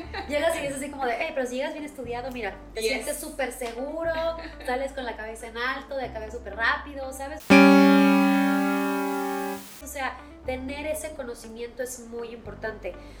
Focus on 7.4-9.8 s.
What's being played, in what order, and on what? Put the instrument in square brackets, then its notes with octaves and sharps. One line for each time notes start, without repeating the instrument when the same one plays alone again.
[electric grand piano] G3 C#4 D7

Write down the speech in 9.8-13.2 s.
O sea, tener ese conocimiento es muy importante.